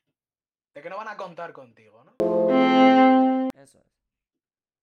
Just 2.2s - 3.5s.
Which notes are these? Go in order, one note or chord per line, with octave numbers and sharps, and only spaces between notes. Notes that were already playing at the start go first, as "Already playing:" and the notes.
Already playing: F3 A3 E4 G#4 C5
C4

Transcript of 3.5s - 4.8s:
Eso es.